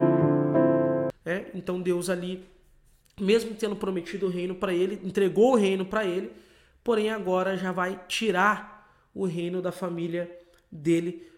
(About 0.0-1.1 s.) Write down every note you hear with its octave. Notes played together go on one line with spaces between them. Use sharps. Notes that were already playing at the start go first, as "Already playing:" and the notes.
Already playing: D3 F3 C4 E4
D3
F3 C4 E4